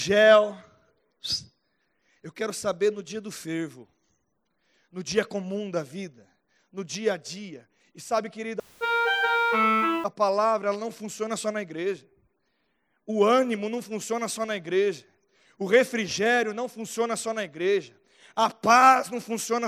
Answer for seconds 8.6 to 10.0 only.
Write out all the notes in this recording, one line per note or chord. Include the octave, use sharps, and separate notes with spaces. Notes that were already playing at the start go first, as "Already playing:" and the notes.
A#4
G5
A#4
A3
E4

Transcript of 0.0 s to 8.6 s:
gel. Eu quero saber no dia do fervo, no dia comum da vida no dia a dia. E sabe, querido,